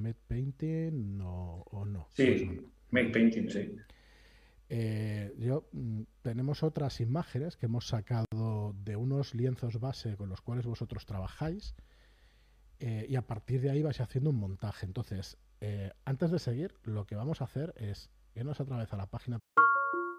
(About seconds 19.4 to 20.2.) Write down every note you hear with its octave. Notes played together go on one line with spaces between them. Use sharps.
A#4 C#6 F6
C#5
F4